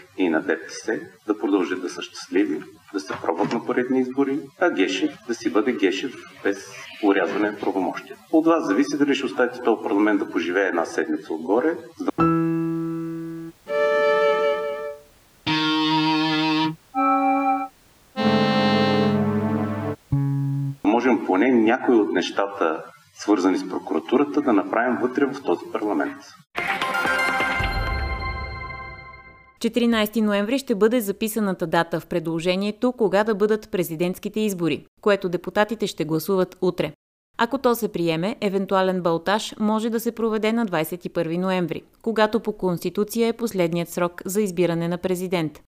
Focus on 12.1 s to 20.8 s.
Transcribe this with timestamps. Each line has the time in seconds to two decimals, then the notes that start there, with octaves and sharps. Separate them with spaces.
12.18 E3 E6
13.71 A4 D5
15.47 D#3
16.94 C#4 G5 E6
18.17 G#2 D3 G#3 A3 C4
20.12 C#3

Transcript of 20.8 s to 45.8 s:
можем поне някои от нещата, свързани с прокуратурата, да направим вътре в този парламент. 14 ноември ще бъде записаната дата в предложението кога да бъдат президентските избори, което депутатите ще гласуват утре. Ако то се приеме, евентуален балтаж може да се проведе на 21 ноември, когато по Конституция е последният срок за избиране на президент.